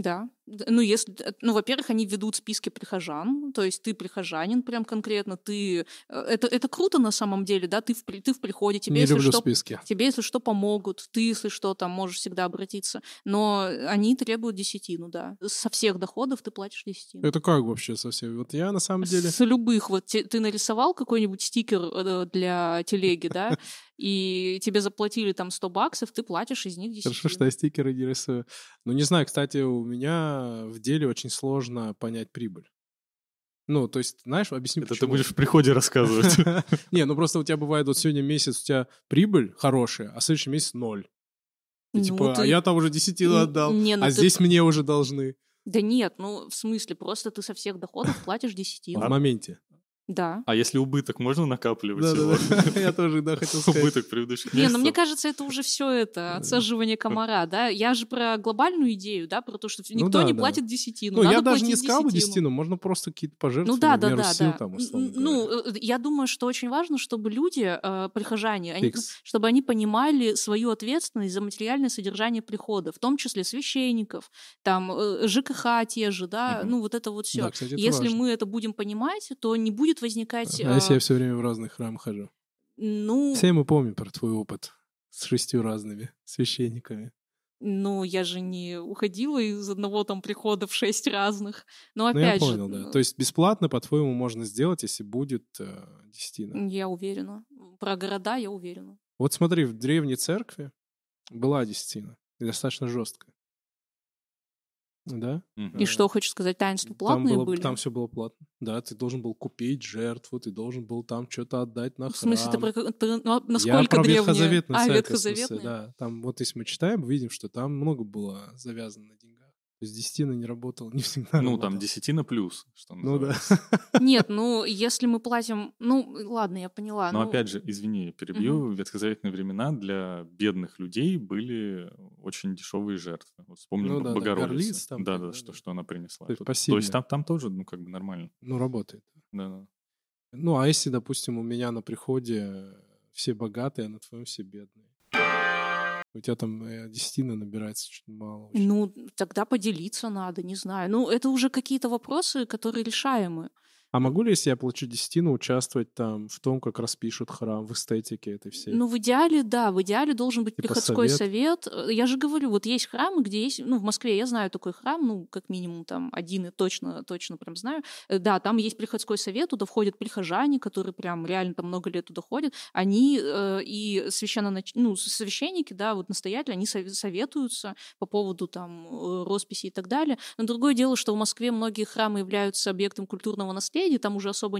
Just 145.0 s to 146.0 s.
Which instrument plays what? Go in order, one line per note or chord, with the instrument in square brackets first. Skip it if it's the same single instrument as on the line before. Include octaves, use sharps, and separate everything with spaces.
[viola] F3 D5 [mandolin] D4 A4 [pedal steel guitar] G#4 G5 [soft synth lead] G6